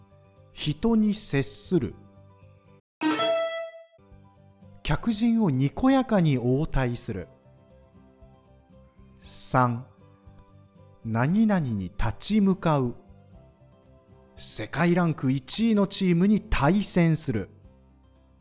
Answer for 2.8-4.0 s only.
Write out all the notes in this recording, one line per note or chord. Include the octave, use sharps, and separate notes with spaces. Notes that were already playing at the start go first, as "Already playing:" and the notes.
D#4
A4
E5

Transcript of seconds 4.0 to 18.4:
客人をにこやかに応対する。3、何々に立ち向かう。世界ランク1位のチームに対戦する。